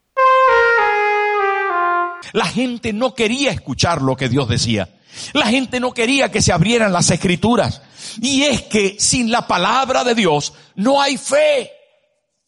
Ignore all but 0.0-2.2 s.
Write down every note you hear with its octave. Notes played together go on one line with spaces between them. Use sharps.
C5
A#4
G#4
G4
F4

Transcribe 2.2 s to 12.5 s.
La gente no quería escuchar lo que Dios decía. La gente no quería que se abrieran las escrituras. Y es que sin la palabra de Dios no hay fe.